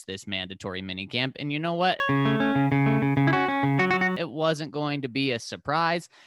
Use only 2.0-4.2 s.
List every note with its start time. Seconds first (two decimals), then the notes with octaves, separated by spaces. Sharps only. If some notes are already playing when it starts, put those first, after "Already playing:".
Already playing: C#5
2.09 C#3
2.25 A3
2.40 C#4
2.55 C#3
2.72 C#3
2.86 A3
3.02 C#3
3.17 C#3
3.27 E4
3.33 C#4 F#4
3.48 C#4
3.63 C#3
3.79 F#3 F#4
3.91 F#4
3.94 F#3
4.01 F#4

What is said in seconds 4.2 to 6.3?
It wasn't going to be a surprise